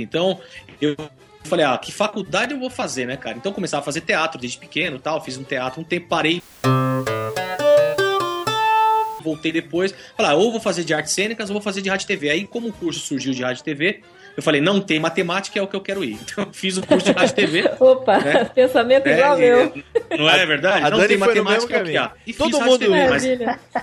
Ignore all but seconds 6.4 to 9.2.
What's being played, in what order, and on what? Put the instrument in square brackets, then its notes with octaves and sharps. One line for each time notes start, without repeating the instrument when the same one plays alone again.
[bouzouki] C3
A2
F#3
D4
D#3
G4
F4
A4